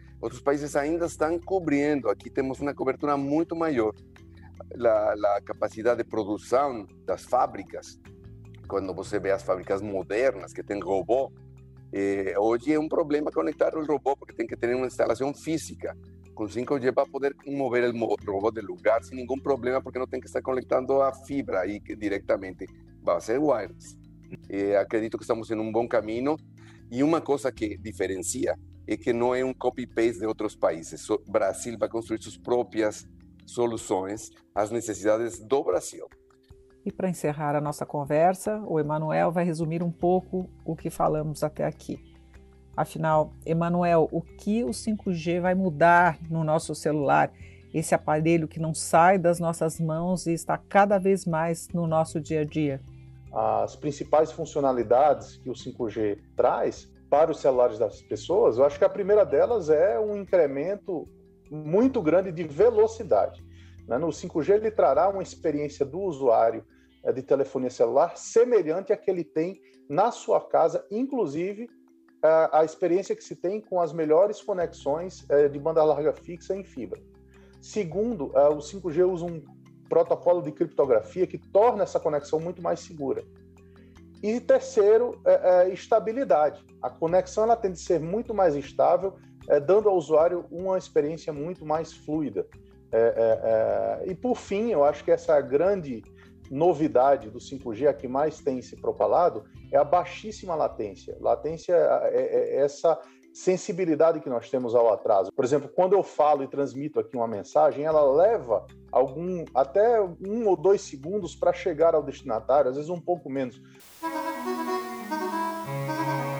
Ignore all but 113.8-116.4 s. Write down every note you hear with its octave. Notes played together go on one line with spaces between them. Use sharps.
C#4 E4
D#4
E4
B3
F#4
E4
A#3 F#4
G#3
D#4
F#4
E4
C#3
D#4
C#3 E4
D#4
B3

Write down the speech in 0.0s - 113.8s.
outros países ainda estão cobrindo. Aqui temos uma cobertura muito maior. A, capacidade de produção das fábricas, quando você vê as fábricas modernas que têm robô, eh, hoje é um problema conectar o robô, porque tem que ter uma instalação física com 5G para poder mover o robô de lugar sem nenhum problema, porque não tem que estar conectando a fibra aí diretamente. Vai ser wireless. E acredito que estamos em um bom caminho. E uma coisa que diferencia é que não é um copy-paste de outros países. Brasil vai construir suas próprias soluções às necessidades do Brasil. E para encerrar a nossa conversa, o Emanuel vai resumir um pouco o que falamos até aqui. Afinal, Emanuel, o que o 5G vai mudar no nosso celular? Esse aparelho que não sai das nossas mãos e está cada vez mais no nosso dia a dia. As principais funcionalidades que o 5G traz para os celulares das pessoas, eu acho que a primeira delas é um incremento muito grande de velocidade. Né? No 5G, ele trará uma experiência do usuário eh, de telefonia celular semelhante à que ele tem na sua casa, inclusive a, experiência que se tem com as melhores conexões é, de banda larga fixa em fibra. Segundo, é, o 5G usa um protocolo de criptografia que torna essa conexão muito mais segura. E terceiro, é, estabilidade. A conexão ela tende a ser muito mais estável, dando ao usuário uma experiência muito mais fluida. E por fim, eu acho que essa grande novidade do 5G, a que mais tem se propalado, é a baixíssima latência. Latência é, é, é essa sensibilidade que nós temos ao atraso. Por exemplo, quando eu falo e transmito aqui uma mensagem, ela leva algum até um ou dois segundos para chegar ao destinatário, às vezes um pouco menos,